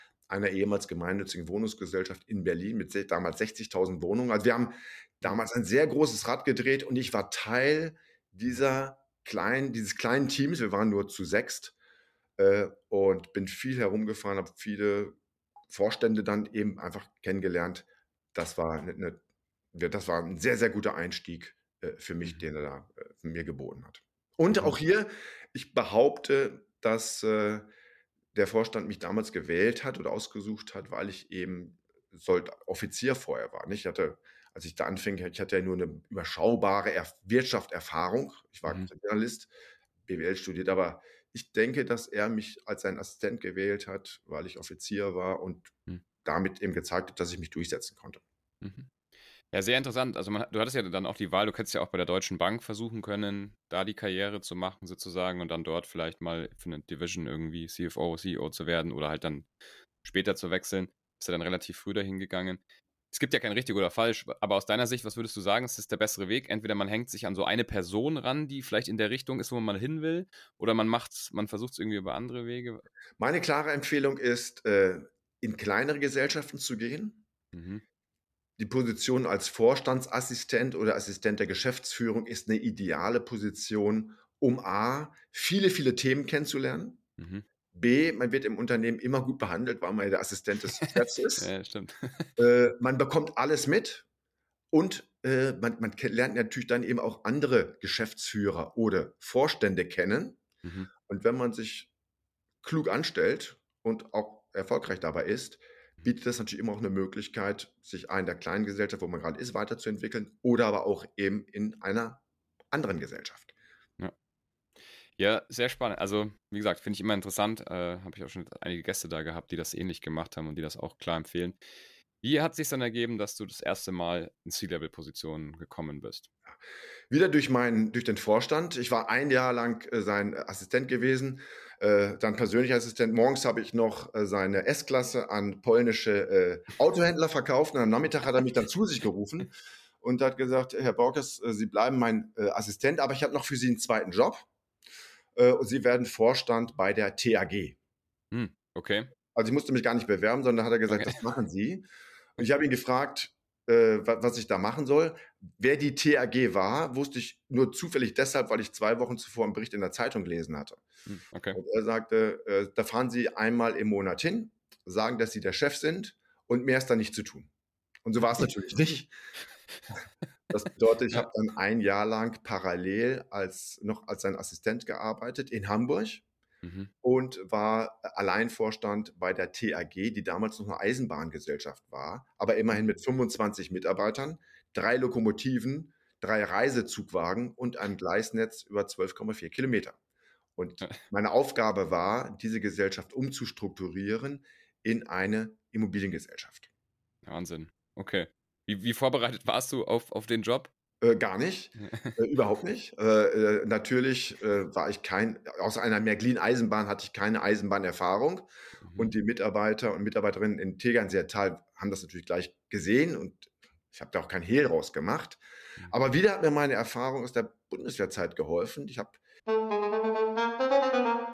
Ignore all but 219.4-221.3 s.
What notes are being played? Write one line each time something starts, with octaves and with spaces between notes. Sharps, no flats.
A3
G#3
G#3
A3
A3
A3
A#3
C4
C#4
C4
B3
A#3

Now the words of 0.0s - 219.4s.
einer ehemals gemeinnützigen Wohnungsgesellschaft in Berlin mit damals 60.000 Wohnungen. Also wir haben damals ein sehr großes Rad gedreht und ich war Teil dieser kleinen, dieses kleinen Teams. Wir waren nur zu sechst äh, und bin viel herumgefahren, habe viele Vorstände dann eben einfach kennengelernt. Das war eine, eine, das war ein sehr, sehr guter Einstieg äh, für mich, mhm. den er da äh, mir geboten hat. Und auch hier, ich behaupte, dass äh, der Vorstand mich damals gewählt hat oder ausgesucht hat, weil ich eben Sold Offizier vorher war. Nicht? Ich hatte, als ich da anfing, ich hatte ja nur eine überschaubare er Wirtschaftserfahrung. Ich war mhm. Journalist, BWL studiert, aber ich denke, dass er mich als sein Assistent gewählt hat, weil ich Offizier war und mhm. damit eben gezeigt hat, dass ich mich durchsetzen konnte. Mhm. Ja, sehr interessant. Also man, du hattest ja dann auch die Wahl, du hättest ja auch bei der Deutschen Bank versuchen können, da die Karriere zu machen sozusagen und dann dort vielleicht mal für eine Division irgendwie CFO, CEO zu werden oder halt dann später zu wechseln. Ist ja dann relativ früh dahin gegangen. Es gibt ja kein richtig oder falsch, aber aus deiner Sicht, was würdest du sagen, ist das der bessere Weg? Entweder man hängt sich an so eine Person ran, die vielleicht in der Richtung ist, wo man hin will, oder man macht's, man versucht es irgendwie über andere Wege. Meine klare Empfehlung ist, äh, in kleinere Gesellschaften zu gehen. Mhm. Die Position als Vorstandsassistent oder Assistent der Geschäftsführung ist eine ideale Position, um A, viele, viele Themen kennenzulernen. Mhm. B, man wird im Unternehmen immer gut behandelt, weil man ja der Assistent des Chefs ist. ja, stimmt. Äh, man bekommt alles mit und äh, man, man lernt natürlich dann eben auch andere Geschäftsführer oder Vorstände kennen. Mhm. Und wenn man sich klug anstellt und auch erfolgreich dabei ist, bietet das natürlich immer auch eine Möglichkeit, sich in der kleinen Gesellschaft, wo man gerade ist, weiterzuentwickeln oder aber auch eben in einer anderen Gesellschaft. Ja, ja sehr spannend. Also, wie gesagt, finde ich immer interessant. Äh, Habe ich auch schon einige Gäste da gehabt, die das ähnlich gemacht haben und die das auch klar empfehlen. Wie hat sich dann ergeben, dass du das erste Mal in C-Level-Positionen gekommen bist? Wieder durch meinen, durch den Vorstand. Ich war ein Jahr lang äh, sein Assistent gewesen, äh, dann persönlicher Assistent. Morgens habe ich noch äh, seine S-Klasse an polnische äh, Autohändler verkauft und am Nachmittag hat er mich dann zu sich gerufen und hat gesagt, Herr Borkes, äh, Sie bleiben mein äh, Assistent, aber ich habe noch für Sie einen zweiten Job. und Sie werden Vorstand bei der TAG. Hm, okay. Also ich musste mich gar nicht bewerben, sondern hat er gesagt, okay. das machen Sie. Und ich habe ihn gefragt, äh, was ich da machen soll. Wer die TAG war, wusste ich nur zufällig deshalb, weil ich zwei Wochen zuvor einen Bericht in der Zeitung gelesen hatte. Hm, okay. Und er sagte, äh, da fahren Sie einmal im Monat hin, sagen, dass Sie der Chef sind und mehr ist da nicht zu tun. Und so war es natürlich nicht. Das bedeutet, ich habe dann ein Jahr lang parallel als noch als sein Assistent gearbeitet in Hamburg mhm. und war Alleinvorstand bei der TAG, die damals noch eine Eisenbahngesellschaft war, aber immerhin mit 25 Mitarbeitern, drei Lokomotiven, drei Reisezugwagen und ein Gleisnetz über 12,4 Kilometer. Und meine Aufgabe war, diese Gesellschaft umzustrukturieren in eine Immobiliengesellschaft. Wahnsinn. Okay. Wie, wie vorbereitet warst du auf, auf den Job? Äh, gar nicht, äh, überhaupt nicht. Äh, äh, natürlich äh, war ich kein, aus einer Märklin-Eisenbahn hatte ich keine Eisenbahnerfahrung mhm. und die Mitarbeiter und Mitarbeiterinnen in Tegernseer-Tal haben das natürlich gleich gesehen und ich habe da auch kein Hehl rausgemacht. Mhm. Aber wieder hat mir meine Erfahrung aus der Bundeswehrzeit geholfen. Ich habe